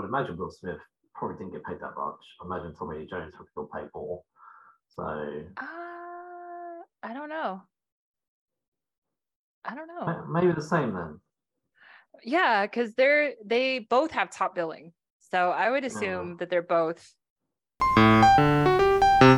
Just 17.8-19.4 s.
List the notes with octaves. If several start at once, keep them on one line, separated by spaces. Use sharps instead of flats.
C6
A2
G5
D3
F#4
G4
G5
C3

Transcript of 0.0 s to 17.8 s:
imagine Will Smith probably didn't get paid that much. I imagine Tommy Lee Jones would still pay more. So Uh, I don't know. I don't know. maybe the same then. Yeah, because they're they both have top billing. So I would assume that they're both